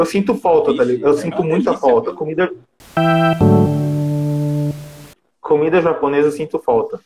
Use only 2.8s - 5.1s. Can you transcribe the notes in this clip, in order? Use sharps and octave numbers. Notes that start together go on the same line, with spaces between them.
E3 E5 G5
G#2 D3 F#3 A3
D3